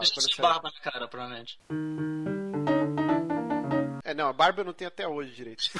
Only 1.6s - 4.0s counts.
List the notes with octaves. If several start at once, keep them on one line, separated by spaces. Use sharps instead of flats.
D#3
D#3
G3
D3
C#4 D#4
D3
D#4
E3 D4 E4
D4
A#3
D4
C#3
C#4 D#4